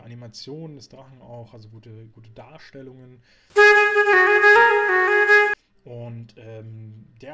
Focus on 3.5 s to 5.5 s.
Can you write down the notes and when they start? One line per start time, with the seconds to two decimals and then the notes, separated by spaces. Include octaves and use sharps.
3.56 G#4
3.75 G#4
3.94 G#4
4.05 G#4
4.13 F#4
4.27 G#4
4.41 G#4
4.56 A#4
4.71 G#4
4.89 F#4
5.08 G#4
5.27 G#4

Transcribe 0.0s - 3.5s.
Animationen des Drachen auch, also gute, gute Darstellungen.